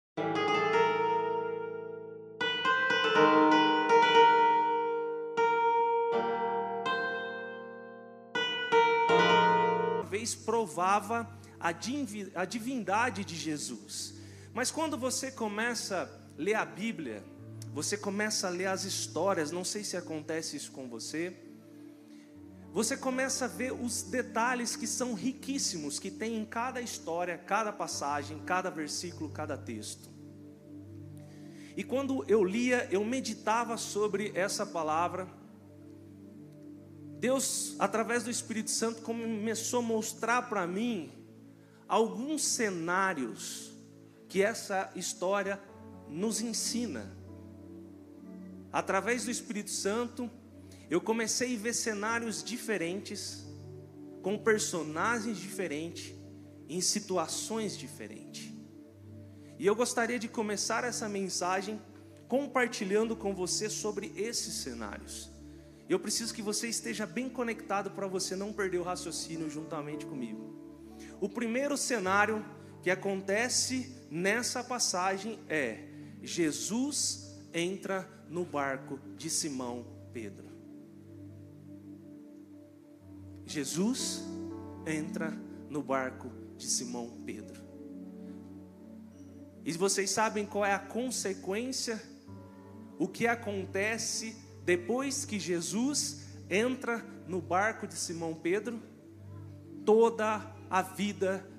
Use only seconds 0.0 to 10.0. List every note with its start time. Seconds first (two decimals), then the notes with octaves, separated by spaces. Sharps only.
0.17 A2 E3 G3
0.35 G#4
0.48 G#4
0.54 A4
0.73 A#4
2.41 B4
2.65 C5
2.90 B4
3.04 A4
3.15 D#3 G#3 A#4
3.51 B4
3.89 A#4
4.02 B4
4.15 A#4
5.37 A#4
6.12 A#2 G3 A#3
6.86 C5
8.35 B4
8.72 A#4
9.08 A2 F3 G#3 A#4
9.19 B4
9.29 A#4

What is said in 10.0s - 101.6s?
vez provava a divindade de Jesus. Mas quando você começa a ler a Bíblia, você começa a ler as histórias, não sei se acontece isso com você. Você começa a ver os detalhes que são riquíssimos que tem em cada história, cada passagem, cada versículo, cada texto. E quando eu lia, eu meditava sobre essa palavra. Deus, através do Espírito Santo, começou a mostrar para mim alguns cenários que essa história nos ensina. Através do Espírito Santo, eu comecei a ver cenários diferentes, com personagens diferentes, em situações diferentes. E eu gostaria de começar essa mensagem compartilhando com você sobre esses cenários. Eu preciso que você esteja bem conectado para você não perder o raciocínio juntamente comigo. O primeiro cenário que acontece nessa passagem é: Jesus entra no barco de Simão Pedro. Jesus entra no barco de Simão Pedro. E vocês sabem qual é a consequência? O que acontece depois que Jesus entra no barco de Simão Pedro? Toda a vida